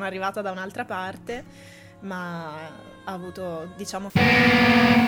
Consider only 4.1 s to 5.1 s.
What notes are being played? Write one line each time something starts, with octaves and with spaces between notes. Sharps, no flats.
A#3 B3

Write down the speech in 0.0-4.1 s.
arrivata da un'altra parte, ma ha avuto, diciamo